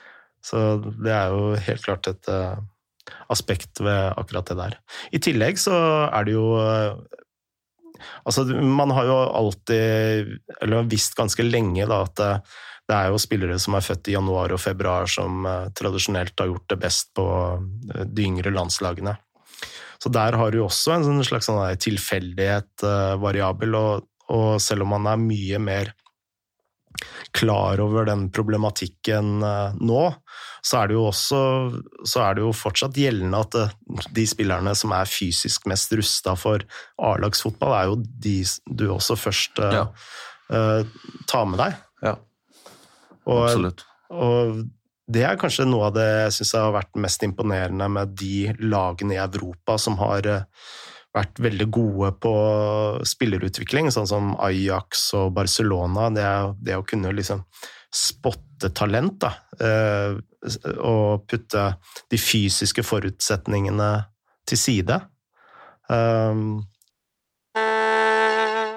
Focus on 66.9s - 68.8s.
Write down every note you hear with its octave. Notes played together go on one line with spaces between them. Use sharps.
A3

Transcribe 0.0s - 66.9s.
så det er jo helt klart et eh, aspekt ved akkurat det der. I tillegg så er det jo Altså, man har jo alltid, eller visst ganske lenge, da, at det er jo spillere som er født i januar og februar som tradisjonelt har gjort det best på de yngre landslagene. Så der har du også en sånn slags sånn tilfeldighet uh, variabel, og, og, selv om man er mye mer klar over den problematikken nå, så er det jo også så er det jo fortsatt gjeldende at de spillerne som er fysisk mest rusta for A-lagsfotball, er jo de du også først ja uh, tar med deg. Ja, Og, absolutt. og det er kanskje noe av det jeg syns har vært mest imponerende med de lagene i Europa som har uh, vært veldig gode på spillerutvikling, sånn som Ajax og Barcelona. Det, er, det å kunne liksom spotte talent, da. Uh, og putte de fysiske forutsetningene til side. Um,